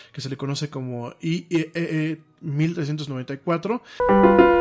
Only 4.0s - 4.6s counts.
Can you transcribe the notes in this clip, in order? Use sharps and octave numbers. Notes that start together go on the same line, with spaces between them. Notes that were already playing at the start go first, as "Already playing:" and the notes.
Already playing: B4
G3
F4
F4